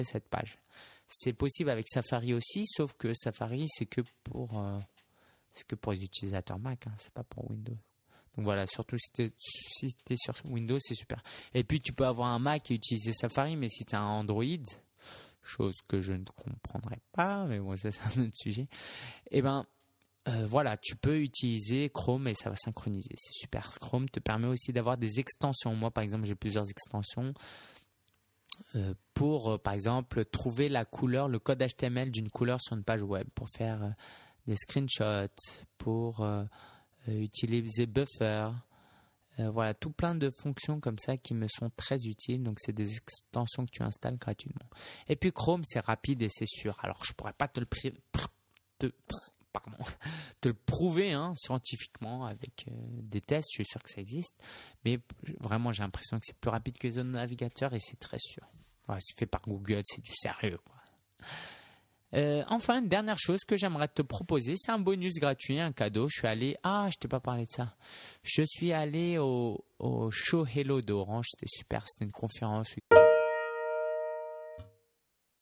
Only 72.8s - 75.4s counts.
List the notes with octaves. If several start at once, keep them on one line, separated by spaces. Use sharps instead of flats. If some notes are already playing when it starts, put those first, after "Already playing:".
A#4 D#5